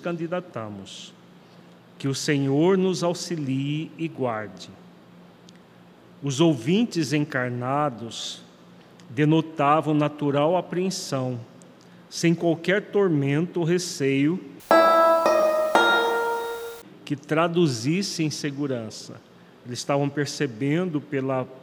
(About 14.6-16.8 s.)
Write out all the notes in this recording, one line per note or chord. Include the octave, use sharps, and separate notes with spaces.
E4
D#5
A#4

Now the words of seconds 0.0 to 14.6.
candidatamos. Que o Senhor nos auxilie e guarde. Os ouvintes encarnados denotavam natural apreensão sem qualquer tormento ou receio